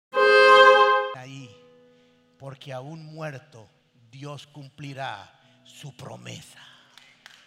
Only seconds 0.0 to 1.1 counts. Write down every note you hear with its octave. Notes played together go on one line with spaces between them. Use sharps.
G#4 C5